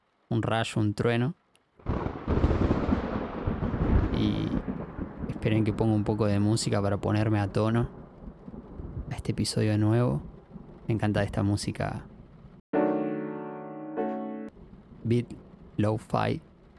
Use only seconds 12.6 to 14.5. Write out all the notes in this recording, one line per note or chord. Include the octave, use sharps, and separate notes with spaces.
D#3 F#3 A3 D4 F#4
A3 C#4 F#4 A4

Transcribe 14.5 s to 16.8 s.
beat low-fi,